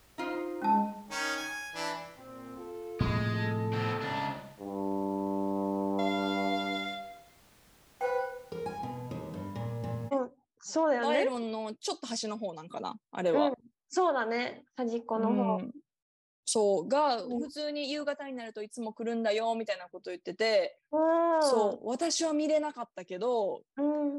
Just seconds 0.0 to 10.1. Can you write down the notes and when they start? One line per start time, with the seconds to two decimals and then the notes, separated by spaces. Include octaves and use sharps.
0.18 D#4 F4 C5
0.62 G#3 C#4 A5
1.11 D#3 C#4 D#4
1.36 G#5
1.75 E3 D4
2.17 A#2 C4
2.56 F4 A4
3.00 A2 C3 F3 G#3
3.34 A4
3.73 B2 C4
4.01 C#2 D4
4.60 G2
5.99 F5
8.01 B4 C5 G5
8.52 A#4
8.66 G#5
8.83 B2
9.11 D#2
9.34 G2
9.56 A#2
9.84 A#2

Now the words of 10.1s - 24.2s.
うん、そうだよね。バイロンのちょっと端の方なんかな、あれはうん。、そうだね。端っこの方。うんそう。が、うん。普通に夕方になるといつも来るんだよみたいなこと言ってて、うん。そう。私は見れなかったけどうん。